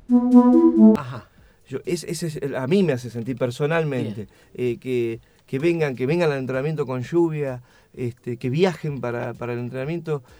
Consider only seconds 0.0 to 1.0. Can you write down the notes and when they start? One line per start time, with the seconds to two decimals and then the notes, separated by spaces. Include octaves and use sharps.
0.09 B3
0.32 B3
0.53 E4
0.76 A3